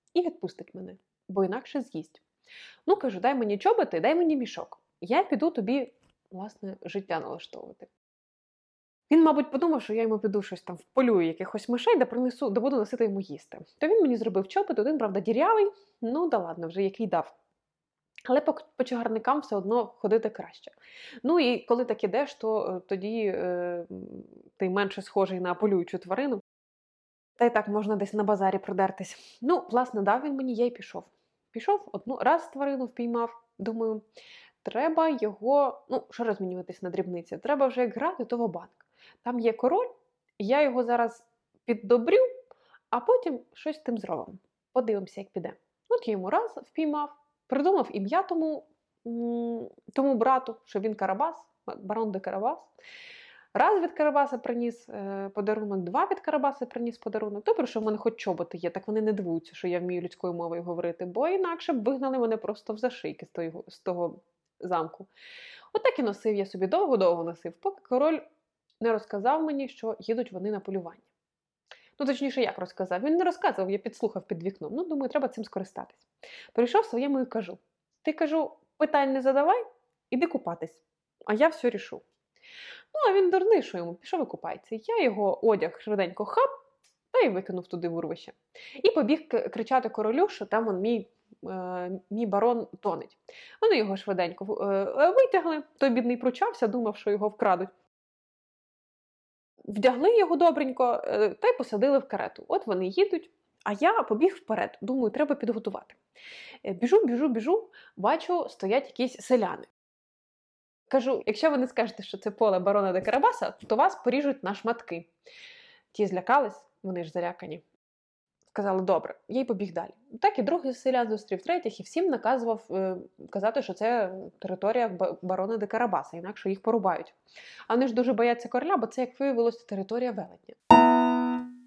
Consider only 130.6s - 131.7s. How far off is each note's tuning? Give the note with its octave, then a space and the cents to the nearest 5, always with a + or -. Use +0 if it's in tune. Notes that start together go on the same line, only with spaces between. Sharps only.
B3 +0 E4 +0 A#5 -35